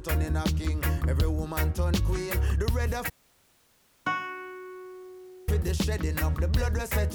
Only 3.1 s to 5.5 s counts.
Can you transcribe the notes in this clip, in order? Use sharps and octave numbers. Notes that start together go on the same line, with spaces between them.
F#4